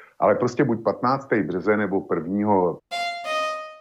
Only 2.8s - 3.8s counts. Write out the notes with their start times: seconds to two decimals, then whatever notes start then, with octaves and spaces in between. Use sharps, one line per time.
2.92 F5
3.25 D#5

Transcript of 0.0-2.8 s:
Ale prostě buď 15. březe nebo 1.